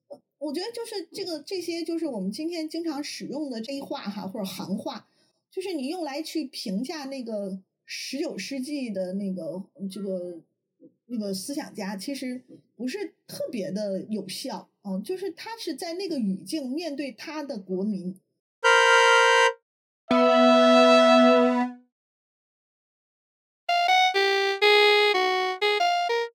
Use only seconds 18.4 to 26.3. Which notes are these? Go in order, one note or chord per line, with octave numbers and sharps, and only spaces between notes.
A#4 C5 B5 F6 G6
B3 E5
F5
F#5
G4
G#4
F#4
G#4
F5
A#4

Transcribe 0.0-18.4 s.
我觉得就是这个这些就是我们今天经常使用的这一话哈或者行话，就是你用来去评价那个十九世纪的那个这个那个思想家，其实不是特别的有效啊，就是他是在那个语境面对他的国民，